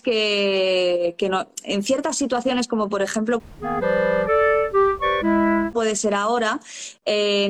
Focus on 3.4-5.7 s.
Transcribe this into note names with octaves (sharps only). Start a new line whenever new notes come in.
D#3 A#3 B3 G#4
F3 G3 G4 B4 C5 D5
A4 D5
G4
G4 B4 C5 D5 C#6
G#3 E4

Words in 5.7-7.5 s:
puede ser ahora, eh,